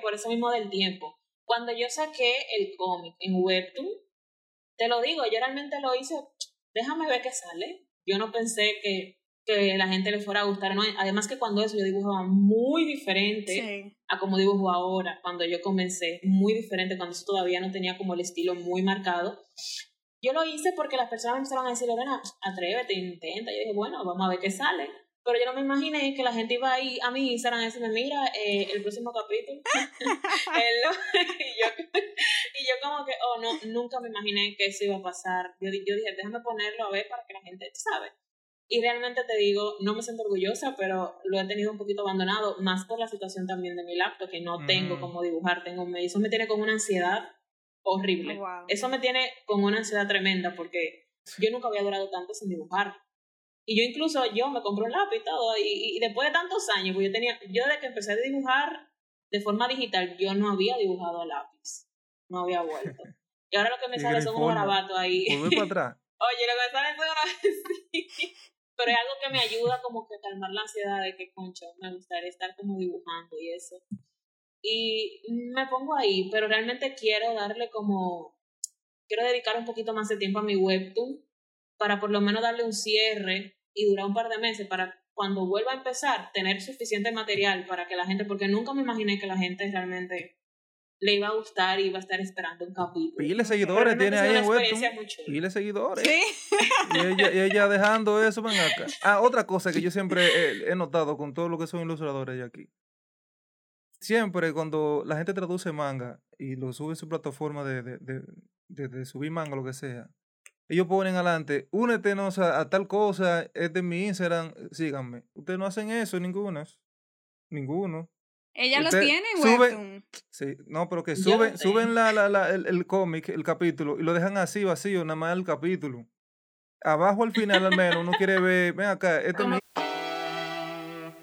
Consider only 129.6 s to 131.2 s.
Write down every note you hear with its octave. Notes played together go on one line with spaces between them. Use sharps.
D3 E3 D#4 G4 E5 F#5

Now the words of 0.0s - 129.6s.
Por eso mismo del tiempo. Cuando yo saqué el cómic en Webtoon, te lo digo, yo realmente lo hice, déjame ver qué sale. Yo no pensé que, que la gente le fuera a gustar. ¿no? Además que cuando eso yo dibujaba muy diferente Sí. a como dibujo ahora, cuando yo comencé, muy diferente, cuando eso todavía no tenía como el estilo muy marcado. Yo lo hice porque las personas me empezaron a decir, Lorena, atrévete, intenta. Yo dije, bueno, vamos a ver qué sale. Pero yo no me imaginé que la gente iba ahí a mi Instagram a decirme, mira, eh, el próximo capítulo. Y, yo, y yo como que, oh, no, nunca me imaginé que eso iba a pasar. Yo, yo dije, déjame ponerlo a ver para que la gente, sabes. Y realmente te digo, no me siento orgullosa, pero lo he tenido un poquito abandonado, más por la situación también de mi laptop, que no tengo Mm. como dibujar, tengo un eso me tiene con una ansiedad horrible. Oh, wow. Eso me tiene con una ansiedad tremenda porque yo nunca había durado tanto sin dibujar. Y yo incluso, yo me compré un lápiz y todo, y, y después de tantos años, pues yo tenía, yo desde que empecé a dibujar de forma digital, yo no había dibujado a lápiz, no había vuelto. Y ahora lo que me sale son unos garabatos ahí. Volver para atrás. Oye, lo que me sale son unos... Pero es algo que me ayuda como que a calmar la ansiedad de que, concha, me gustaría estar como dibujando y eso. Y me pongo ahí, pero realmente quiero darle como... Quiero dedicar un poquito más de tiempo a mi webtoon para por lo menos darle un cierre y durar un par de meses para cuando vuelva a empezar tener suficiente material para que la gente, porque nunca me imaginé que la gente realmente le iba a gustar y iba a estar esperando un capítulo. Pile seguidores tiene ahí en chula. Pile seguidores. Sí. Y ella, y ella dejando eso, ven acá. Ah, otra cosa que yo siempre he, he notado con todo lo que son ilustradores de aquí. Siempre cuando la gente traduce manga y lo sube en su plataforma de, de, de, de- de subir manga, lo que sea, ellos ponen adelante, únete no, o sea, a tal cosa, es de mi Instagram, síganme. Ustedes no hacen eso, ninguno. Ninguno. Ella los Usted tiene en sube- Webtoon. Sí, no, pero que Yo suben, la, la, la- el, el cómic, el capítulo, y lo dejan así vacío, nada más el capítulo. Abajo al final al menos uno quiere ver, ven acá, esto es mi que no